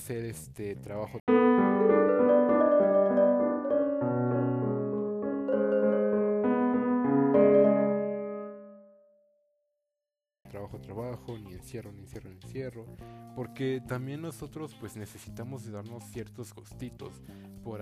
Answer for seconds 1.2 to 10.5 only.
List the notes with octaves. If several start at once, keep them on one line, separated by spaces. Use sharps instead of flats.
B3 A4
G3
G#4
A4
D4 A#4
B4
B3
D5
D4 D5
D#5
D5
G3 D#5
D5
B3 D#5
D5
D4
C#5
C#4 D5
B2
C#4
G#3
G#3
C#4
C5
G#3 C#5
C5
G#3
C#5
G#3
B3
B3
C#3
G#3 D5
D#5
D5
G#3 D#5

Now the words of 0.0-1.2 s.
ser este trabajo,